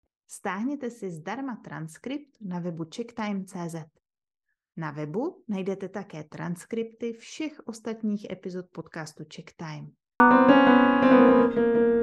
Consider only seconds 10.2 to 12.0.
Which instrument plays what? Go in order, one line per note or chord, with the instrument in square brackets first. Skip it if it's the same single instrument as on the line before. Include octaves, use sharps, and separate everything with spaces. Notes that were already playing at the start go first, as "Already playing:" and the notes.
Already playing: [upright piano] B3 [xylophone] F#5 A#5 D6 F#6
[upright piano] C4
C#4
B3
C4
B3
A#3
B3
A#3
A#3
A#3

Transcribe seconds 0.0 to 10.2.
Stáhněte si zdarma transkript na webu checktime.cz. Na webu najdete také transkripty všech ostatních epizod podcastu Checktime.